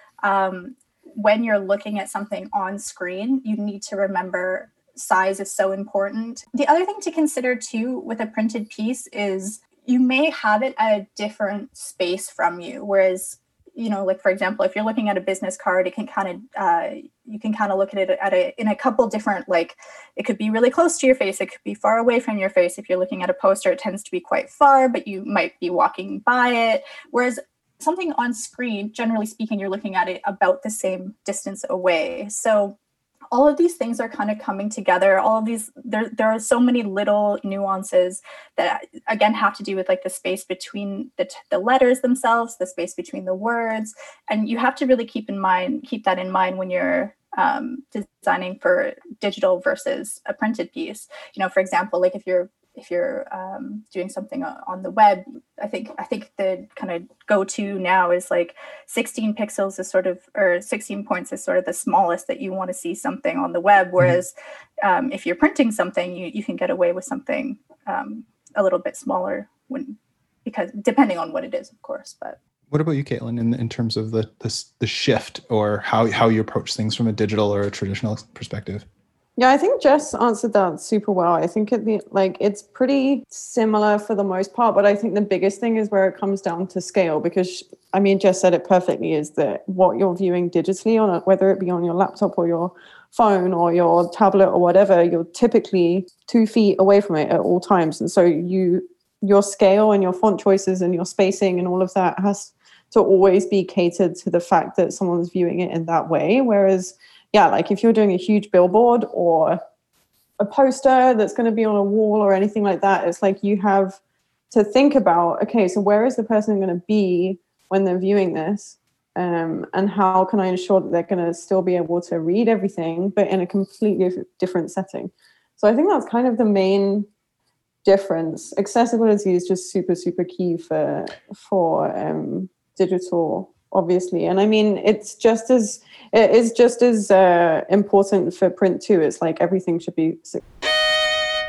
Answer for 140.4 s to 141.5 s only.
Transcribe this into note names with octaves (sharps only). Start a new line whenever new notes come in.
D#5 F#5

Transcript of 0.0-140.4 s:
um, when you're looking at something on screen, you need to remember size is so important. The other thing to consider too with a printed piece is you may have it at a different space from you, whereas you know like for example if you're looking at a business card it can kind of uh, you can kind of look at it at a in a couple different like it could be really close to your face it could be far away from your face. If you're looking at a poster it tends to be quite far but you might be walking by it. Whereas something on screen generally speaking you're looking at it about the same distance away. So all of these things are kind of coming together. All of these there there are so many little nuances that again have to do with like the space between the, the letters themselves the space between the words. And you have to really keep in mind keep that in mind when you're um, designing for digital versus a printed piece. You know for example like if you're if you're um, doing something on the web i think i think the kind of go-to now is like 16 pixels is sort of or 16 points is sort of the smallest that you want to see something on the web mm-hmm. whereas um, if you're printing something you, you can get away with something um, a little bit smaller when because depending on what it is of course but what about you, Caitlin, in, in terms of the, the the shift or how how you approach things from a digital or a traditional perspective? Yeah, I think Jess answered that super well. I think it like it's pretty similar for the most part, but I think the biggest thing is where it comes down to scale because I mean Jess said it perfectly is that what you're viewing digitally on it, whether it be on your laptop or your phone or your tablet or whatever, you're typically two feet away from it at all times. And so you your scale and your font choices and your spacing and all of that has to always be catered to the fact that someone's viewing it in that way. Whereas yeah, like if you're doing a huge billboard or a poster that's going to be on a wall or anything like that, it's like you have to think about okay, so where is the person going to be when they're viewing this? Um, and how can I ensure that they're going to still be able to read everything, but in a completely different setting? So I think that's kind of the main difference. Accessibility is just super, super key for for um, digital obviously. And i mean it's just as it is just as uh, important for print too. It's like everything should be